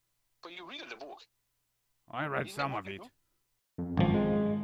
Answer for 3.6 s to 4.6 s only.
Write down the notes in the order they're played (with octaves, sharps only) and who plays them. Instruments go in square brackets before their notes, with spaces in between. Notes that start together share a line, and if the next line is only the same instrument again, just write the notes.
[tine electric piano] F2
[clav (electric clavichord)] G#1 F3 [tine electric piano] F#2
[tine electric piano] G#3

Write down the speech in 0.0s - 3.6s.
But you read the book. I read You some of it. do?